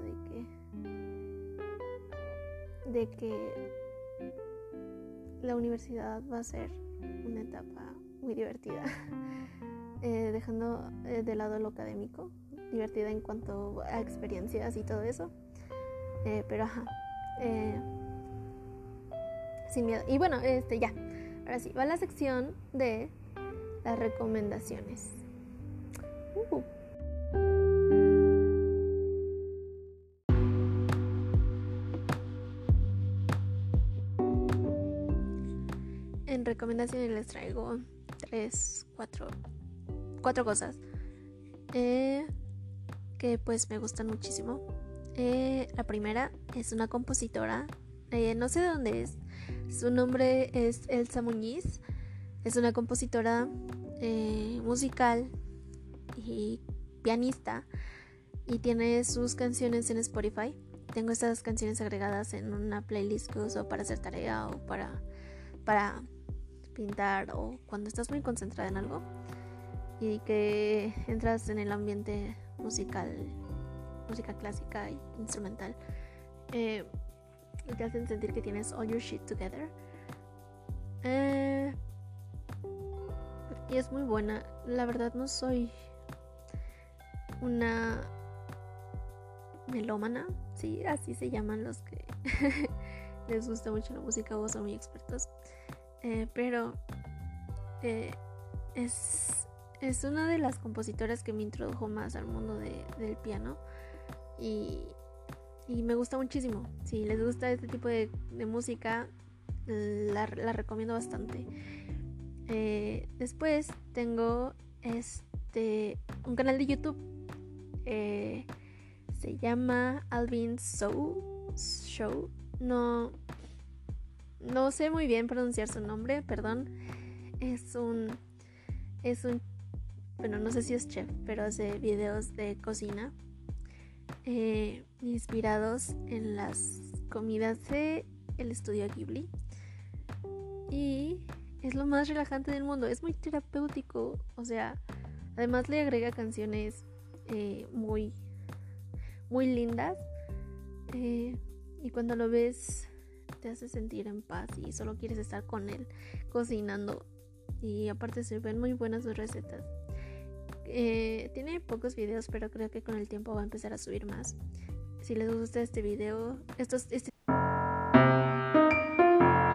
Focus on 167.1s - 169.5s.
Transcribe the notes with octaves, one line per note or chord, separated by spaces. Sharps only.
F1
C3
D#4
D7
F4
F1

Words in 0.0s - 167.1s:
de que de que la universidad va a ser una etapa muy divertida, eh, dejando eh, de lado lo académico, divertida en cuanto a experiencias y todo eso, eh, pero ajá, sin miedo. Y bueno, este ya, ahora sí, va la sección de las recomendaciones. Uh. Recomendaciones les traigo tres, cuatro, cuatro cosas eh, que pues me gustan muchísimo. Eh, la primera es una compositora, eh, no sé de dónde es, su nombre es Elsa Muñiz, es una compositora musical y pianista y tiene sus canciones en Spotify. Tengo estas canciones agregadas en una playlist que uso para hacer tarea o para, para pintar o cuando estás muy concentrada en algo y que entras en el ambiente musical, música clásica e instrumental. Eh, y te hacen sentir que tienes all your shit together. Eh, y es muy buena. La verdad no soy una melómana, sí, así se llaman los que les gusta mucho la música o son muy expertos. Eh, pero eh, es, es una de las compositoras que me introdujo más al mundo del piano y, y, me gusta muchísimo. Si les gusta este tipo de, música, la, recomiendo bastante. Eh, después tengo este un canal de YouTube eh, se llama Alvin Show. Show. No, no sé muy bien pronunciar su nombre, perdón. Es un, es un, bueno, no sé si es chef, pero hace videos de cocina eh, inspirados en las comidas de el estudio Ghibli. Y es lo más relajante del mundo. Es muy terapéutico. O sea, además le agrega canciones eh, muy, muy lindas. Eh, y cuando lo ves te hace sentir en paz y solo quieres estar con él cocinando. Y aparte se ven muy buenas sus recetas. Eh, tiene pocos videos, pero creo que con el tiempo va a empezar a subir más. Si les gusta este video, estos, este